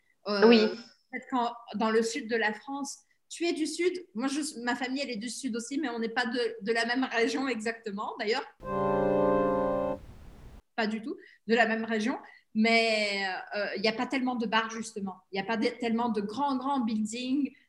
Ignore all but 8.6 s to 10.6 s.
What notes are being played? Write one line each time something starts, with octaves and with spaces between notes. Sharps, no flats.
C#3 G3 D4 C5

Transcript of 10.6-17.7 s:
pas du tout de la même région, mais euh, il n'y a pas tellement de bars justement, il n'y a pas tellement de grands grands buildings,